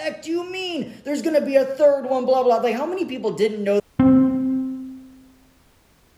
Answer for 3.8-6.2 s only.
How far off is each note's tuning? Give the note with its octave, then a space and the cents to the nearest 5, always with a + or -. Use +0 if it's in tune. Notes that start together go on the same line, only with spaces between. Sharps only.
C4 +0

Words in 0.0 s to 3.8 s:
heck do you mean? There's going to be a third one blah blah." Like how many people didn't know